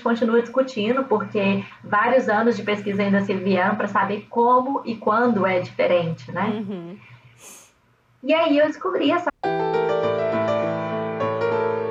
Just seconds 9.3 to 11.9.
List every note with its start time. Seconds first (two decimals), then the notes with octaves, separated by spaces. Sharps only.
9.43 E3 G4
9.59 A4
9.73 A3 A#4
9.89 D5
10.03 A2 D5
10.18 E5
10.32 A2 E5
10.48 D5
10.62 E3
10.91 A3
11.20 A2 C#5
11.41 A#4
11.50 A2 A4
11.60 A#4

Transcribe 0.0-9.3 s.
continua discutindo, porque vários anos de pesquisa ainda se enviam para saber como e quando é diferente, né? Uhum. E aí eu descobri essa